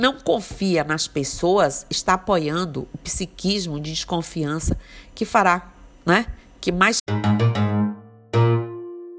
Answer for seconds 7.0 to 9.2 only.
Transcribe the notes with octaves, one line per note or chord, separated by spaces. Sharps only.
G#2
G#2
A#2
G#2
A#2